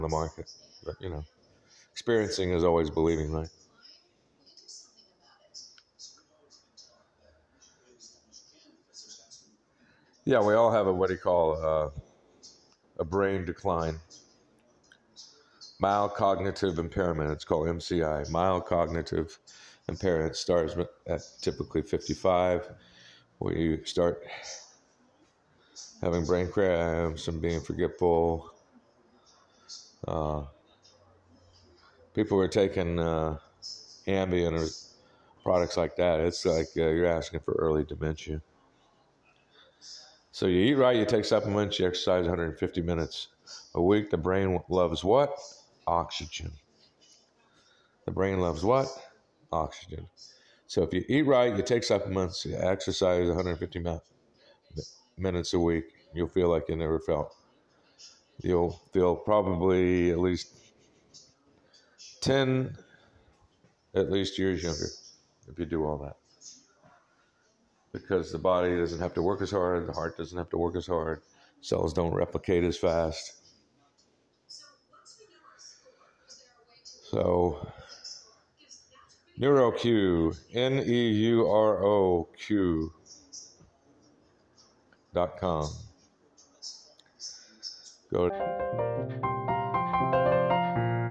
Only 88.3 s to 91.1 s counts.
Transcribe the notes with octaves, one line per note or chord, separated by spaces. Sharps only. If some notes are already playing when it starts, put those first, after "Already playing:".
Already playing: G3 D5 G5
C5 F5
G3
C5
A#2
A#4 D5
C3
G3 G5 C6
G3 F5 A#5
F3 G5 C6
G5 C6
C3
C5 F5
F3 D5
C5
F3 F5 A#5
A#2